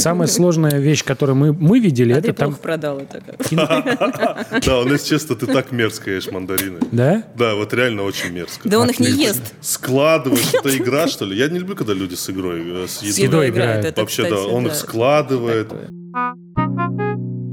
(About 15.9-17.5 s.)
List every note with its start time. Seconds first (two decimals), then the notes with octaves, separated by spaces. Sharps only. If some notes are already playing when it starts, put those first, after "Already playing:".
Already playing: F3
16.15 B3
16.57 B2 F#3 C#4 D#4
16.78 F4
16.99 G#4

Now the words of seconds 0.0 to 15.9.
Самая сложная вещь, которую мы, мы видели, А это ты там... продал это. Да, он, если честно, ты так мерзко ешь мандарины. Да? Да, вот реально очень мерзко. Да он их не ест. Складываешь, это игра, что ли? Я не люблю, когда люди с игрой, э, с едой. играют. Вообще, да, он их складывает,